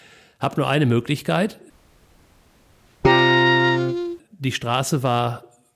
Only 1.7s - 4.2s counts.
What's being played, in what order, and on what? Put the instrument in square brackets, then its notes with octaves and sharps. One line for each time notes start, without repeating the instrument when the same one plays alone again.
[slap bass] C3 [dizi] F4 [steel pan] G4 [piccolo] A#5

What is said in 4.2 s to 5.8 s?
Die Straße war